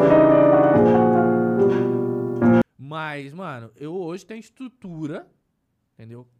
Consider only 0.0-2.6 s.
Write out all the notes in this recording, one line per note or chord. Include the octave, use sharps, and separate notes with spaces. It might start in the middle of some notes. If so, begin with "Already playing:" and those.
Already playing: C#3 E3 G3 D4 D5
D#4 D#5
D4 D5
F#4 F#5
F#4 F#5
A#2 F3 G#4 G#5
F#4 F#5
F4 F5
B2 G3
A#2 F3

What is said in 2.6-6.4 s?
Mas, mano, eu hoje tenho estrutura, entendeu?